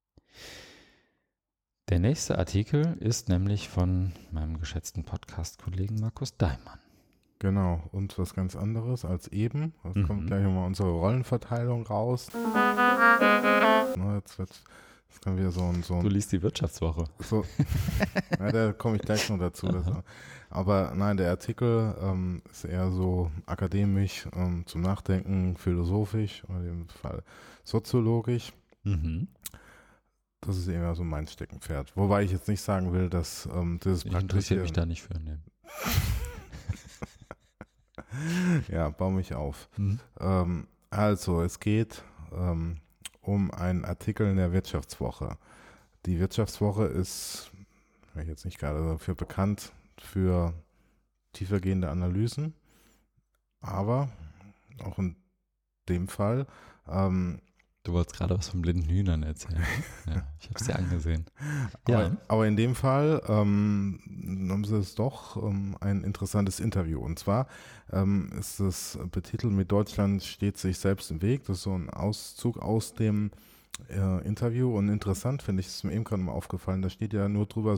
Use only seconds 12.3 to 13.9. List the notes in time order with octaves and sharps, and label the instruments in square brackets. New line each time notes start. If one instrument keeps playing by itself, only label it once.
[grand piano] A#3
A3
[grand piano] G#3 [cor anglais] B3
[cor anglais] B3
[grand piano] C4
[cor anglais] A#3
[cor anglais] G#3 [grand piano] B3
[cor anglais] G#3 [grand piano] C4
[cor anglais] G#3
[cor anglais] A3 [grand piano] C4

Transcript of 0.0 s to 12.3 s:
Der nächste Artikel ist nämlich von meinem geschätzten Podcast-Kollegen Markus Daimann. Genau, und was ganz anderes als eben. Jetzt mhm. kommt gleich mal unsere Rollenverteilung raus.